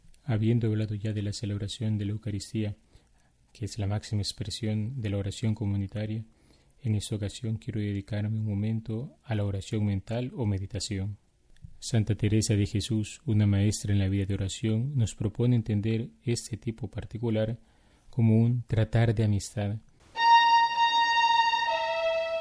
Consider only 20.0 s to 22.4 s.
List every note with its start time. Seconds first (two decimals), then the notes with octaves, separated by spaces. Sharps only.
20.17 A#5
20.76 A#5
21.69 E5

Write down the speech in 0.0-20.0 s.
Habiendo hablado ya de la celebración de la Eucaristía, que es la máxima expresión de la oración comunitaria, en esta ocasión quiero dedicarme un momento a la oración mental o meditación. Santa Teresa de Jesús, una maestra en la vida de oración, nos propone entender este tipo particular como un tratar de amistad,